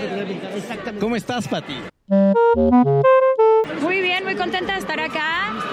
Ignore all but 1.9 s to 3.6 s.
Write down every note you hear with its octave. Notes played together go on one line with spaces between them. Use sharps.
G3
A#4
D#2
B3
C#3
C5
C5
A4